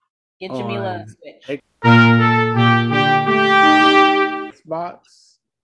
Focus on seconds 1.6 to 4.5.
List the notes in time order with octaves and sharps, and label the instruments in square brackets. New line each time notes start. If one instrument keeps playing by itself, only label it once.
[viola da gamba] A#2 [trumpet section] A#4
[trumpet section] A4
[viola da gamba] A#2 [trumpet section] G4
[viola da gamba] D3 [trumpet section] G4
[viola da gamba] A3 [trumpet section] G4
[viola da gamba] D#4